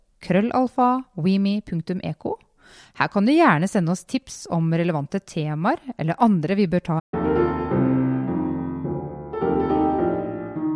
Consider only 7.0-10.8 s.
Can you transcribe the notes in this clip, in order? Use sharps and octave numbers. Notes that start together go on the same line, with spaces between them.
F1 D#2 D#3 A4
A#4
F4 A4
C2 C3 F3
F1 F2 D#3
D2 D3 F3
A4
F1 D#2 D#3 G4 A#4
A4
D#4 G4
A#1 A2 F3
D#3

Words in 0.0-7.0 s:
krøllalfa weme.eco her kan du gjerne sende oss tips om relevante temaer eller andre vi bør ta